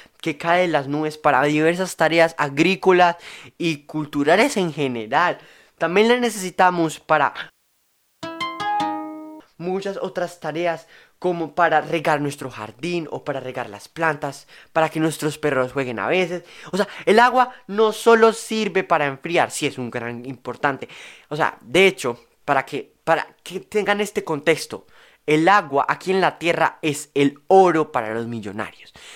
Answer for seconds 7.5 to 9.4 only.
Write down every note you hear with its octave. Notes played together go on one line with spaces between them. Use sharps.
E4
C6
G#4
D#4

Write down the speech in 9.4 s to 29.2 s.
muchas otras tareas como para regar nuestro jardín o para regar las plantas, para que nuestros perros jueguen a veces. O sea, el agua no solo sirve para enfriar, sí es un gran importante. O sea, de hecho, para que, para que tengan este contexto, el agua aquí en la Tierra es el oro para los millonarios.